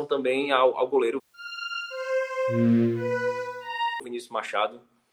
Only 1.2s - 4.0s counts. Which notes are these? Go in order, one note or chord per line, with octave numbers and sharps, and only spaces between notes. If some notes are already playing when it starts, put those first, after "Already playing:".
F6
C5
A#2
B4
A#5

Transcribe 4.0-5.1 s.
Vinícius Machado.